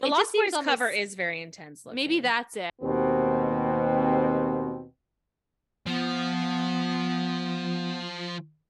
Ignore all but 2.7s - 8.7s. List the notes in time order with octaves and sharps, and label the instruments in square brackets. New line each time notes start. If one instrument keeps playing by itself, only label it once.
[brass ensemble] D#2 B2 C4
[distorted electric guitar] F3 [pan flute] B3